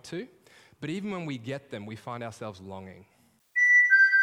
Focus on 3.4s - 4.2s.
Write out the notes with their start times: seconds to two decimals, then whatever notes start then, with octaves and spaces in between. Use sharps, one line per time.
3.56 B6
3.90 G6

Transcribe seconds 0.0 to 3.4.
to, but even when we get them, we find ourselves longing.